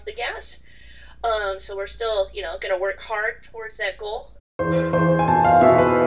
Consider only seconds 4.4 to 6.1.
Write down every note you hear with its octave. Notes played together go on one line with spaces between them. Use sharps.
E2 C5
E2 C5
G#5
B2 A5
F5
B2 E5
B4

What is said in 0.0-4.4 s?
the gas. Um, so we're still, you know, going to work hard towards that goal.